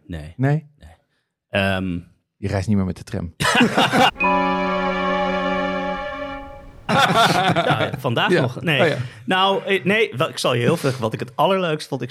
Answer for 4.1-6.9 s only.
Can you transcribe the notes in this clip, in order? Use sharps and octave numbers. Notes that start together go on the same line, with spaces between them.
F#3 C#4 D5 B5 D#7